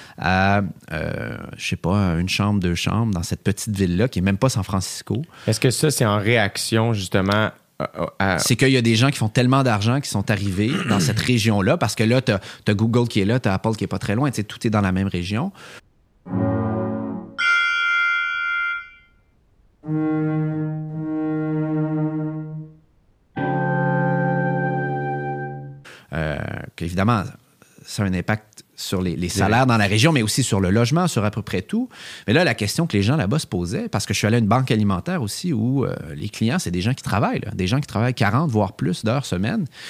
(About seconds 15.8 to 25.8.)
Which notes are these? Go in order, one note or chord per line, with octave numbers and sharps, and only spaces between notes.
F#2 A2
F6 F#6 C7 D7 F7
D#3
D#3
D2 C#3 F3 C#4 G5